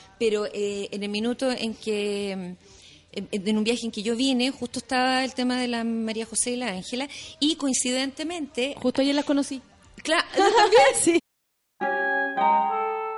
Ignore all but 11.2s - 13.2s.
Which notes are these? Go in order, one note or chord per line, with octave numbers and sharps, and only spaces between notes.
C#4 G4 G#5
G#3 G5 A#5
A4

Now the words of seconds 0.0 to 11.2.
pero eh, en el minuto en que, en, en un viaje en que yo vine, justo estaba el tema de la María José y la Ángela, y coincidentemente. Justo ayer las conocí. Claro, también, Sí.